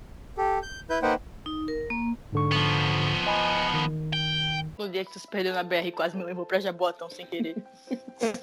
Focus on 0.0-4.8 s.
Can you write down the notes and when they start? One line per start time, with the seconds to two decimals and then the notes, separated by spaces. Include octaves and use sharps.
0.38 G4 A4
0.62 G6
0.90 E4 B4 G6
1.02 A#3 D#4 B4 C5 F#5 G5
1.46 D#4
1.68 A#4
1.90 A#3
2.32 G#2 D3 C#6
2.52 F3 B3
3.27 D#5 G#5 B5
3.74 D#3
4.13 G5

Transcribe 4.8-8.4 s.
no dia que tu se perdeu na BR e quase me levou pra Jaboatão sem querer.